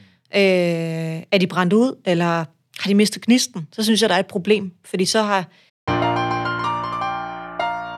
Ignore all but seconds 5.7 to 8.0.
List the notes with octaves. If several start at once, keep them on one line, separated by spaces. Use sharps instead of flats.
A#1 A#2 F3 D4 G5 C6
F5 A#5
G5 C6
G5 C6
C6 F6
C6
A#5 D6
C6
D6
G5 C6
F5 A#5